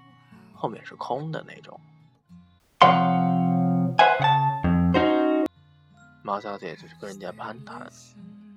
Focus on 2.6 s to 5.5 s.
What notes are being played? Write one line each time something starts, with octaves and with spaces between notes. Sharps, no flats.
C3 F3 C#5 F5 F#5 C6
B4 C5 E5 F#5 G#5
C#3 F#5 A5
F2
C#4 D#4 F#4 C5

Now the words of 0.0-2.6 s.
后面是空的那种。